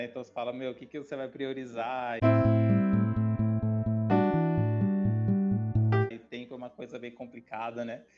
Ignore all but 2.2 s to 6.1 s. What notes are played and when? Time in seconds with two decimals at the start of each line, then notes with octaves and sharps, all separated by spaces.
2.21 A2 C4 E4
2.45 A2
2.69 G3
2.93 A2
3.16 A2
3.39 A2
3.62 A2
3.86 A2
4.10 G3 D4 F#4
4.34 E3
4.57 A2
4.81 G3
5.05 A2
5.28 G3
5.51 A2
5.75 A2
5.92 G4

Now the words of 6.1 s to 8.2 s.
E tempo é uma coisa bem complicada, né?